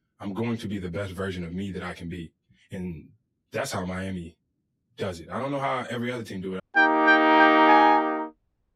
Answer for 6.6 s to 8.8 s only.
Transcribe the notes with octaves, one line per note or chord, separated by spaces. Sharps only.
A#3 D#4 G4 G5
G5
G5
G#5